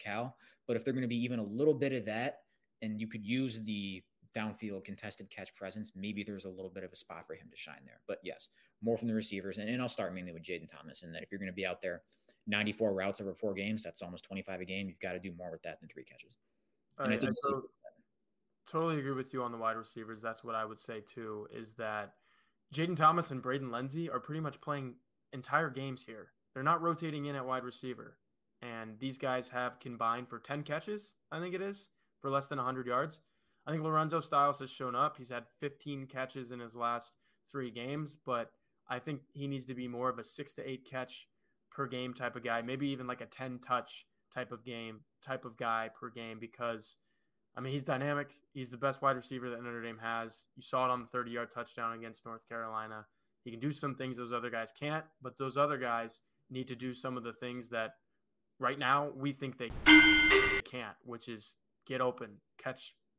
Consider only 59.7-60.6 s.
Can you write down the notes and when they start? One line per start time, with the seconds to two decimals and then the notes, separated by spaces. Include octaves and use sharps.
59.87 D#4 F#6 C7 G7
60.31 G4